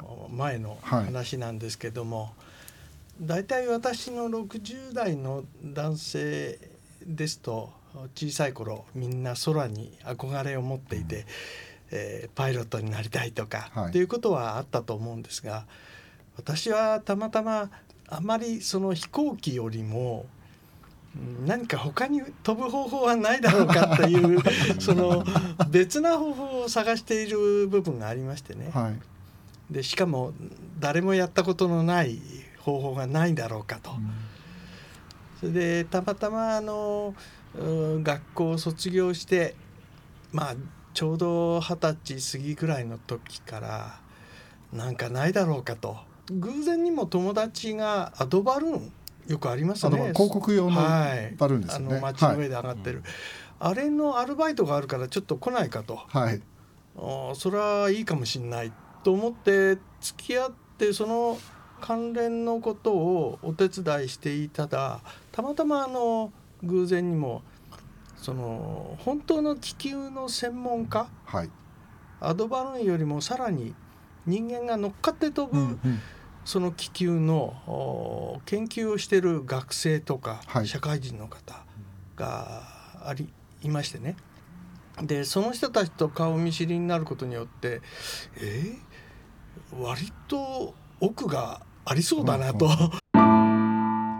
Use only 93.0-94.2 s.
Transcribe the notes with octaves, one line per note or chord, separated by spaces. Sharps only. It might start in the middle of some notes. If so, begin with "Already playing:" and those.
A2 E4 D6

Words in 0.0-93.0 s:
前の話なんですけども、はい、大体私の60代の男性 ですと小さい頃みんな空に憧れを持っていて、うん、えー、パイロットになりたいとか、はい、っていうことはあったと思うんですが私はたまたまあまりその飛行機よりも何か他に飛ぶ方法はないだろうかというその別な方法を探している部分がありましてね、はい、でしかも誰もやったことのない方法がないだろうかと、うん、それでたまたまあの学校を卒業してまあちょうど二十歳過ぎぐらいの時からなんかないだろうかと。偶然にも友達がアドバルーンよくありますね。広告用のバルーンですね、はい、あの街の上で上がってる、はい、あれのアルバイトがあるからちょっと来ないかと、はい、あそれはいいかもしんないと思って付き合ってその関連のことをお手伝いしていただたまたまあの偶然にもその本当の気球の専門家、はい、アドバルーンよりもさらに人間が乗っかって飛ぶ、うんうんその気球の研究をしている学生とか、社会人の方がありいましてね。でその人たちと顔見知りになることによってえー、割と奥がありそうだなと